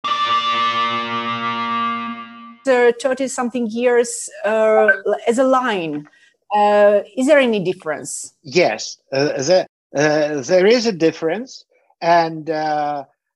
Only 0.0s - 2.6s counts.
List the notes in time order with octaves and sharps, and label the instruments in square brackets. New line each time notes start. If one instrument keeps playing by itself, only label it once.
[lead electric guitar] A#3 D5